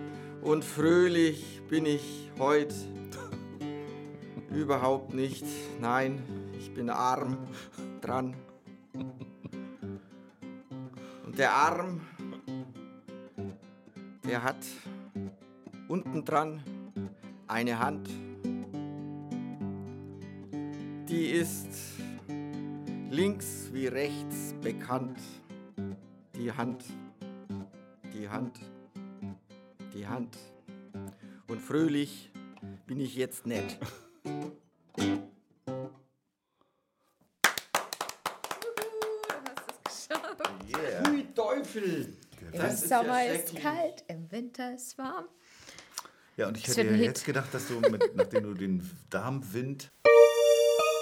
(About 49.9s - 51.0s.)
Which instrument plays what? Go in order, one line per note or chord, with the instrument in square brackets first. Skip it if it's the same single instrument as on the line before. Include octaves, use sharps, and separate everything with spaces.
[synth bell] A#4 D5
D#5